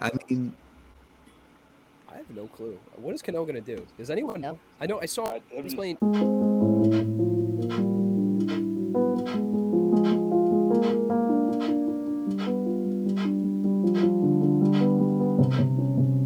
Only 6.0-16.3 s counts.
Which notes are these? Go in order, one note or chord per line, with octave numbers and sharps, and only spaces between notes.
G#3
C4
G#3
A2
A2
A2
F3
F3
A#3
G3
G3
D4
E4
E4
F#3
B3
B3
G#3
G#3
F3
G#3
G#3
F4
G#3
A#3
A#3
A#3
D4
D4
D4
D4
D4
G3
B3
F4
G3
G3
D4
G3
G3
F3
F3
D3
D3
G3
B3
G3
B3
C3
C3
C#4
C3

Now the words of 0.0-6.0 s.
I mean, I have no clue. What is Cano gonna do? Does anyone know? I know. I saw I- was playing.